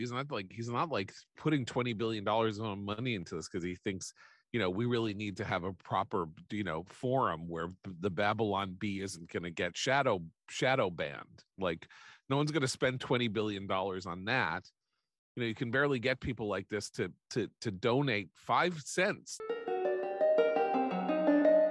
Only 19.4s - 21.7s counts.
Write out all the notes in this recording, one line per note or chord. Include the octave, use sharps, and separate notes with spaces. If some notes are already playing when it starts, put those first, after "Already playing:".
Already playing: A4
A#4
F#4
D5
G4
D#5
A#4
G4
C4
F#3
D#4
D4
D#5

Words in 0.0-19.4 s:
He's not like he's not like putting twenty billion dollars of money into this because he thinks you know we really need to have a proper you know forum where the Babylon Bee isn't going to get shadow shadow banned. Like no one's going to spend twenty billion dollars on that you know you can barely get people like this to to to donate five cents